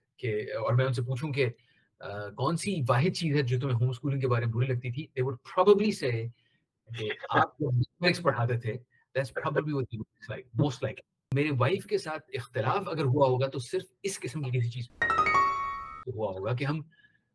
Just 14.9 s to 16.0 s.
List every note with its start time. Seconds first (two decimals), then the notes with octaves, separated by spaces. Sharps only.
15.02 A#6
15.10 E6
15.18 D#6
15.26 C#7
15.34 C#6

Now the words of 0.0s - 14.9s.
کہ، اور میں ان سے پوچھوں کہ کون سی واحد چیز ہے جو تمہیں ہوم اسکولنگ کے بارے میں بری لگتی تھی؟ کہ آپ میتھمیٹکس پڑھاتے تھے۔ That's probably what it looks like میرے وائف کے ساتھ اختلاف اگر ہوا ہوگا تو صرف اس قسم کی کسی چیز